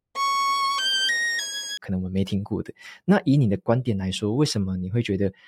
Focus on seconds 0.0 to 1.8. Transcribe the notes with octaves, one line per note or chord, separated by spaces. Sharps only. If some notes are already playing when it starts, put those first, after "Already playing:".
C#6
G6
A#6
G#6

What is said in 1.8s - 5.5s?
可能我们没听过的。那以你的观点来说，为什么你会觉得，